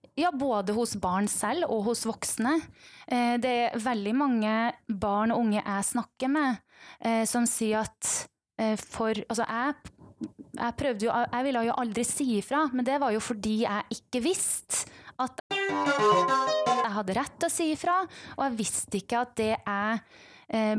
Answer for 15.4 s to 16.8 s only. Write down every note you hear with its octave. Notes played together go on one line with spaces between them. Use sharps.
G4
G2
C#4
G#3
F3
C4
D#5
A#3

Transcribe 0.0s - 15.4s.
ja, både hos barn selv og hos voksne. Eh, det er veldig mange barn og unge jeg snakker med, eh, som sier at for Altså, jeg jeg prøvde jo, jeg ville jo aldri si ifra, men det var jo fordi jeg ikke visste at